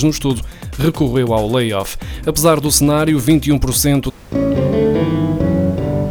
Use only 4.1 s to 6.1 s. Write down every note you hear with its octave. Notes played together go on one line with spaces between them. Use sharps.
A1 C#4
F2 C#3 G3 C4
D2 D3 A3
G1 D#3 E3
E1 F#2 E3 C#4
G1 C2 D3 G3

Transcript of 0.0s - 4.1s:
no estudo recorreu ao layoff. Apesar do cenário, 21%